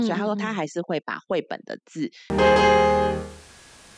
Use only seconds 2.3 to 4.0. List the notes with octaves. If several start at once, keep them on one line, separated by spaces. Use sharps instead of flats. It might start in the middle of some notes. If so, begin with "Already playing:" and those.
Already playing: D#2 D#3 G3
G#4 C5
G#4 C5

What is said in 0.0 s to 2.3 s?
所以他说他还是会把绘本的字